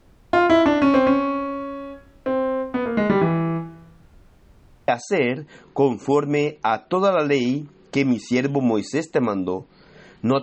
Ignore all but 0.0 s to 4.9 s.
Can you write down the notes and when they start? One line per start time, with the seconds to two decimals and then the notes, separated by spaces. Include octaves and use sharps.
0.33 F4
0.50 E4
0.66 D4
0.82 C#4
0.94 C4
1.07 C#4
2.26 C4
2.74 B3
2.86 A#3
2.97 G#3
3.10 G3
3.21 E3